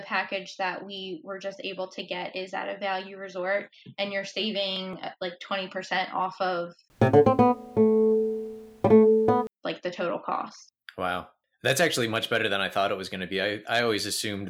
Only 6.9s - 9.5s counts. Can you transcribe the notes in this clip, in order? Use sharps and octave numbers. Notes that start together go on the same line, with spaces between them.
C3
D3
C4
B3
A3
G3
A3
B3